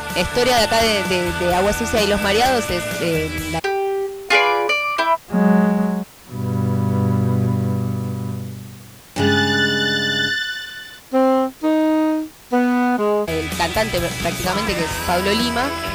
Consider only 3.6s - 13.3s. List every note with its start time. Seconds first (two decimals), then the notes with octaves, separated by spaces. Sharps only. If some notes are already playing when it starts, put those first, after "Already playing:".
3.64 G4
4.30 F4 G#4 B4 D5
4.69 D5
4.98 E4 G5
5.31 F#3 G#3
6.28 G2 B2
9.16 G2 C#3 G#3 F#6 A6
11.13 C4
11.63 D#4
12.52 B3
12.98 G#3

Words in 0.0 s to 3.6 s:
La historia de acá de, de- de Agua Sucia y los Mareados es eh, la